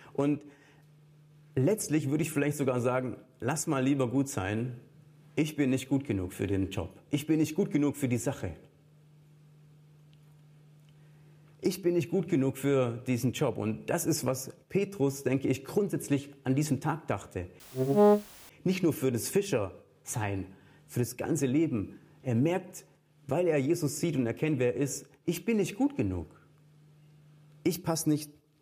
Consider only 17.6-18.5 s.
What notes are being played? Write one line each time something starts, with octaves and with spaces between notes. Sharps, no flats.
C3
C#3
G#3